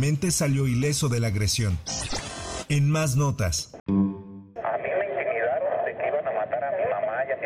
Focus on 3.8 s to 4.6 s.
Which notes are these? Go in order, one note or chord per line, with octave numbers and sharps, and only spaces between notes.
G2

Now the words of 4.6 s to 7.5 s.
A mí me intimidaron de que iban a matar a mi mamá y a mi